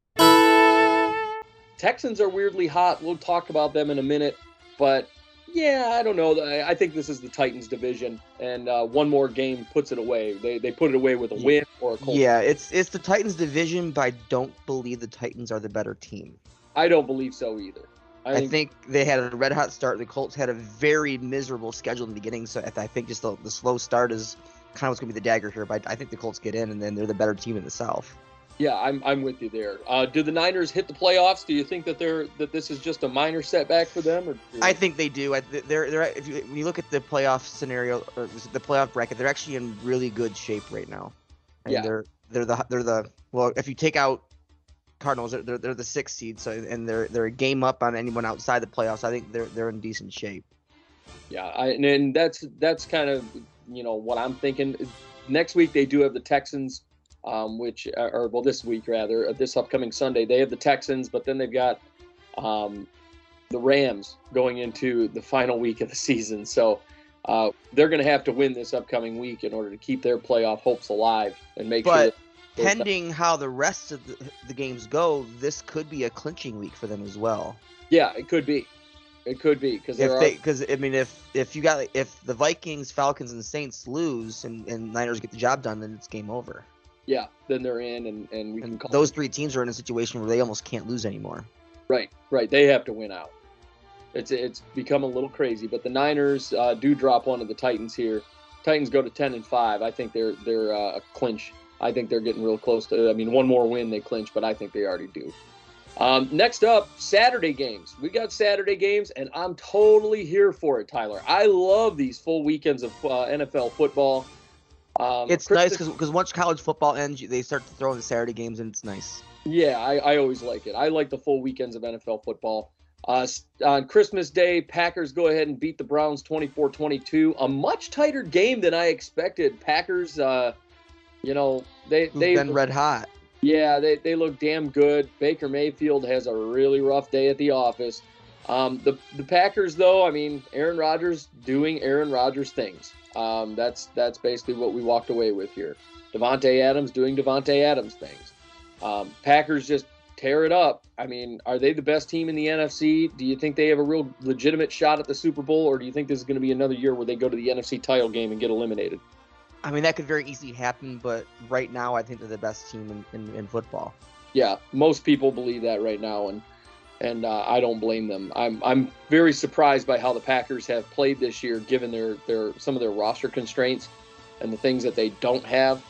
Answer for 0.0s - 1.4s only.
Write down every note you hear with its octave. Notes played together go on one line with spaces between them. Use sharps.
E4 A4 B4 E5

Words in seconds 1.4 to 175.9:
Texans are weirdly hot. We'll talk about them in a minute. But yeah, I don't know. I I think this is the Titans division, and uh, one more game puts it away. They they put it away with a win or a Colts. Yeah, it's it's the Titans division, but I don't believe the Titans are the better team. I don't believe so either. I I think, think they had a red hot start. The Colts had a very miserable schedule in the beginning, so I I think just the, the slow start is kind of what's going to be the dagger here. But I think the Colts get in, and then they're the better team in the South. yeah, I'm I'm with you there. Uh, do the Niners hit the playoffs? Do you think that they're that this is just a minor setback for them? Or I think they do. I, they're they're if you, when you look at the playoff scenario or the playoff bracket, they're actually in really good shape right now. And Yeah. they're they're the they're the well, if you take out Cardinals, they're they're, they're the sixth seed, so and they're they're a game up on anyone outside the playoffs. I think they're they're in decent shape. Yeah, I, and, and that's that's kind of you know what I'm thinking. Next week they do have the Texans, um, which uh, or well this week rather, uh, this upcoming Sunday they have the Texans, but then they've got um, the Rams going into the final week of the season. So uh, they're going to have to win this upcoming week in order to keep their playoff hopes alive and make But sure. that- pending how the rest of the, the games go, this could be a clinching week for them as well. yeah, it could be, it could be because because I mean, if if you got if the Vikings, Falcons, and Saints lose and, and Niners get the job done, then it's game over. yeah, then they're in and and we can And call those three teams are in a situation where they almost can't lose anymore. Right, right. They have to win out. It's it's become a little crazy, but the Niners uh, do drop one of the Titans here. Titans go to ten and five. I think they're they're uh, a clinch. I think they're getting real close to. I mean, one more win they clinch, but I think they already do. Um, next up, Saturday games. We got Saturday games, and I'm totally here for it, Tyler. I love these full weekends of uh, NFL football. Um, It's nice because once college football ends, they start to throw in the Saturday games, and it's nice. Yeah, I, I always like it. I like the full weekends of NFL football. Uh, on Christmas Day, Packers go ahead and beat the Browns 24 22. A much tighter game than I expected. Packers, uh, you know, they, Who've they been red hot. yeah, they, they look damn good. Baker Mayfield has a really rough day at the office. Um, the the Packers, though, I mean, Aaron Rodgers doing Aaron Rodgers things. Um, that's that's basically what we walked away with here. Davante Adams doing Davante Adams things. Um, Packers just tear it up. I mean, are they the best team in the NFC? Do you think they have a real legitimate shot at the Super Bowl, or do you think this is going to be another year where they go to the NFC title game and get eliminated? I mean, that could very easily happen, but right now, I think they're the best team in, in, in football. yeah, most people believe that right now, and and uh, I don't blame them. I'm I'm very surprised by how the Packers have played this year, given their their some of their roster constraints and the things that they don't have,